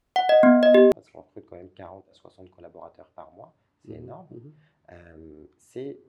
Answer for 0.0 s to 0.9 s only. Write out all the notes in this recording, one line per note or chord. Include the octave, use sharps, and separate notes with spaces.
F#5
D#5
B3
D#5
G4